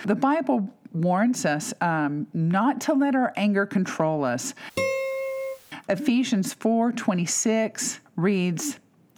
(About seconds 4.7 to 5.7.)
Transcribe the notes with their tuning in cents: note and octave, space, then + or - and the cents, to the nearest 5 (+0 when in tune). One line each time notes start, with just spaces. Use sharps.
C5 +35